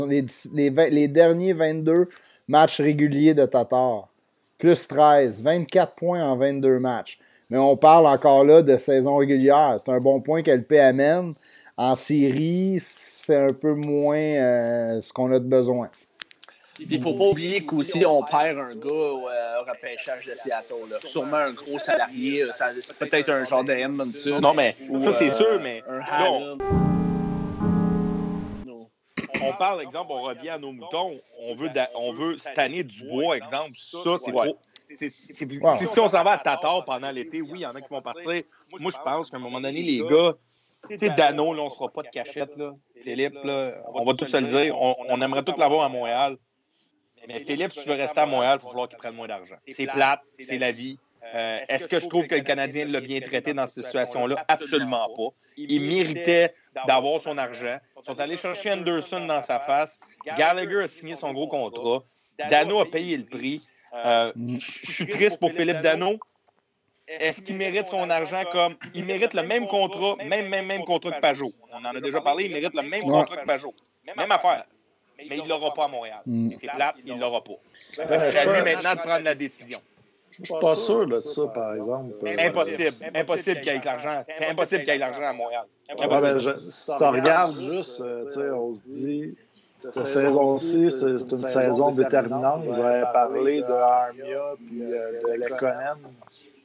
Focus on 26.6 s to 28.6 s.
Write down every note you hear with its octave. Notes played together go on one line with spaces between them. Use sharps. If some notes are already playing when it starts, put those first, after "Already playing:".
Already playing: G4
G1 F2 D3 G#3
G1 F2 D3 G#3